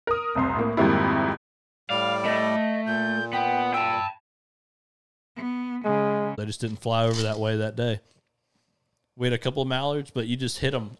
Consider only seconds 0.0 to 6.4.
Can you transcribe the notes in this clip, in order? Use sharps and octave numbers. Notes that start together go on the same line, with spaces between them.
A#4 D#6
F1 C2 C6
A2 A#3
F2 G#2 D#3 G3 A#3 E4
A2 G3 D5 F5
A3 D#5
A#2 G6
B3 G5
G5 A5 E6
B3
C#3 G#3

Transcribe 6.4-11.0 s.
They just didn't fly over that way that day. We had a couple of mallards, but you just hit them.